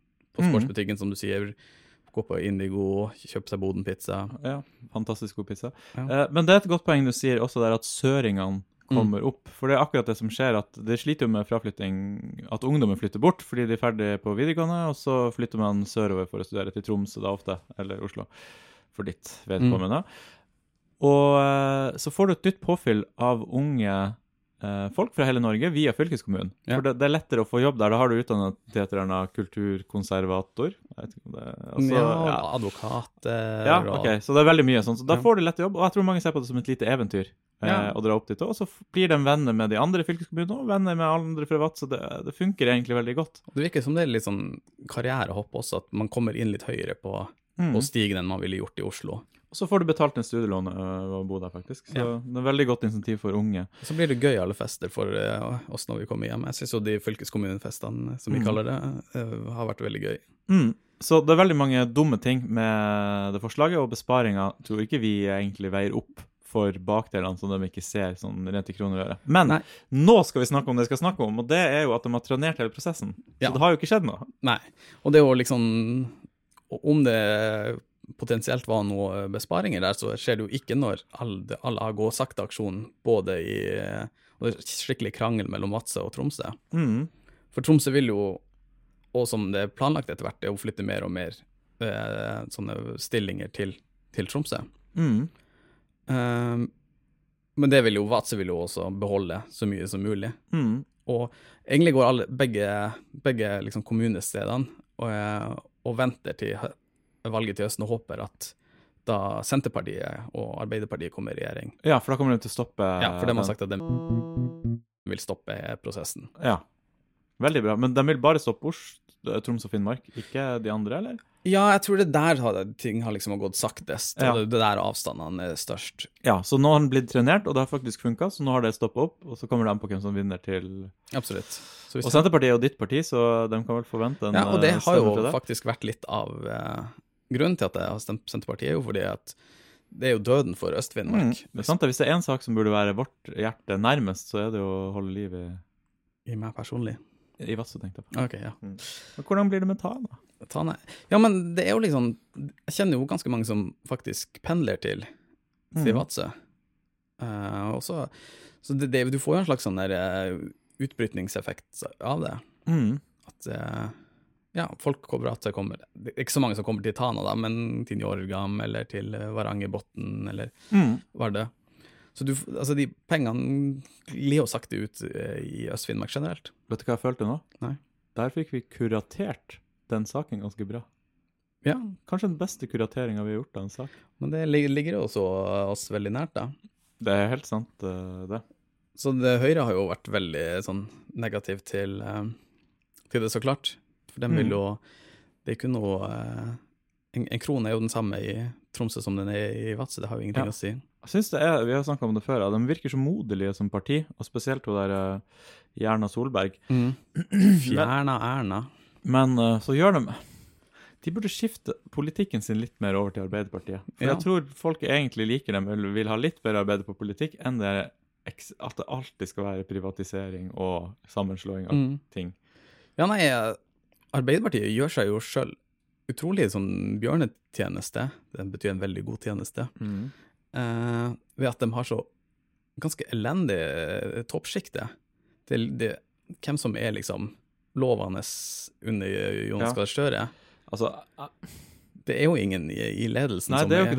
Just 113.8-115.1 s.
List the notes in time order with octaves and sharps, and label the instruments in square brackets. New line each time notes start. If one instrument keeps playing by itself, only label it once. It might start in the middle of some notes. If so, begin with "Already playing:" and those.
Already playing: [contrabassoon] E3
[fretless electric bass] B2
A#2
B2
A#2